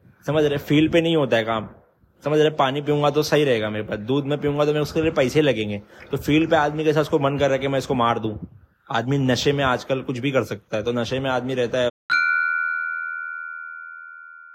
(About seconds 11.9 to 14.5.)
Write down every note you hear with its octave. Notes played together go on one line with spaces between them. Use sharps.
F6 F#6 D7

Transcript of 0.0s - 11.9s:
समझ रहे? फील पे नहीं होता है काम। समझ रहे? पानी पीऊँगा तो सही रहेगा मेरे पास। दूध में पीऊँगा तो मेरे उसके लिए पैसे लगेंगे। तो फील पे आदमी कैसा उसको मन कर रहा है कि मैं इसको मार दूँ। आदमी नशे में आजकल कुछ भी कर सकता है तो नशे में आदमी रहता है,